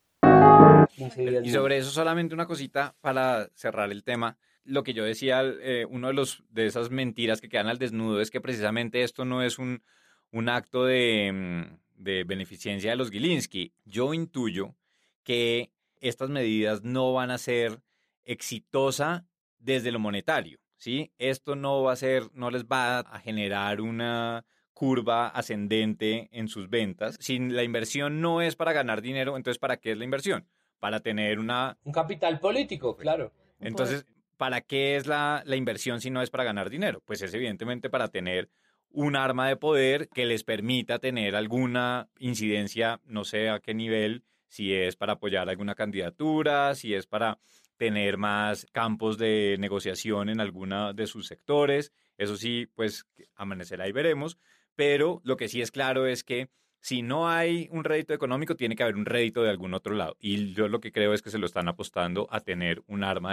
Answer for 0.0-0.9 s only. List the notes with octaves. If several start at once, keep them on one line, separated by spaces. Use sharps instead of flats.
G#1 F#4
G#4
F#2 D#3 F#3 A4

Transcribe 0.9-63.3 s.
15 días. Y sobre eso solamente una cosita para cerrar el tema. Lo que yo decía, eh, uno de los de esas mentiras que quedan al desnudo es que precisamente esto no es un, un acto de, de beneficencia de los Gilinski. Yo intuyo que estas medidas no van a ser exitosa desde lo monetario, ¿sí? Esto no va a ser, no les va a generar una curva ascendente en sus ventas. Si la inversión no es para ganar dinero, entonces ¿para qué es la inversión? Para tener una... Un capital político, claro. Entonces, ¿para qué es la, la inversión si no es para ganar dinero? Pues es evidentemente para tener un arma de poder que les permita tener alguna incidencia, no sé a qué nivel, si es para apoyar alguna candidatura, si es para tener más campos de negociación en alguna de sus sectores. Eso sí, pues amanecerá y veremos. Pero lo que sí es claro es que si no hay un rédito económico, tiene que haber un rédito de algún otro lado. Y yo lo que creo es que se lo están apostando a tener un arma